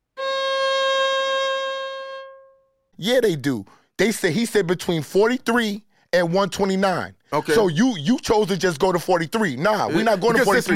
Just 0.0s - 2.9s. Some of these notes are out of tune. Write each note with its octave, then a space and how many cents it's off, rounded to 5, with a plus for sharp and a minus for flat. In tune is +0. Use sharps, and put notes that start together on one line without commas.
C5 +45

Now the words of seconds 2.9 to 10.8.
Yeah, they do. They said he said between 43 and 129. Okay. So you you chose to just go to 43. Nah, we're not going Because to there's 43.